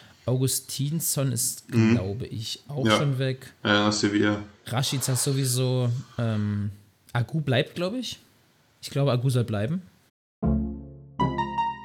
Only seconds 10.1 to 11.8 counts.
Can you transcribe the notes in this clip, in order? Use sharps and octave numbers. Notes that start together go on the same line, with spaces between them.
C#2 C#3 F3 A3
C#2 C3 F3 G#3 B5
A#5
A#5